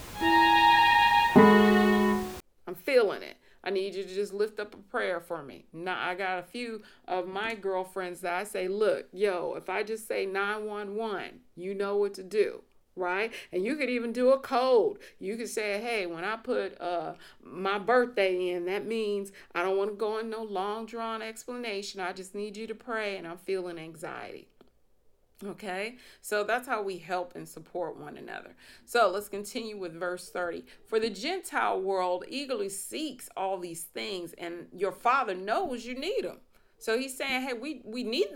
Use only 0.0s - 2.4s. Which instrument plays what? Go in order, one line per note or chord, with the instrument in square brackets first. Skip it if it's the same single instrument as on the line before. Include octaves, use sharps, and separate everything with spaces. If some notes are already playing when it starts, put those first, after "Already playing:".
[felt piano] E4 [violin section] G#5 A#5
[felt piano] G#3 A4 B5 [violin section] F#4